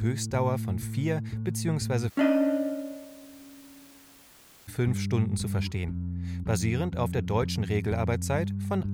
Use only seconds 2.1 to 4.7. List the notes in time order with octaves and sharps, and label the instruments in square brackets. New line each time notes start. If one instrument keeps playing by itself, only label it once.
[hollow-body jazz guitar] C#4 D4 D#5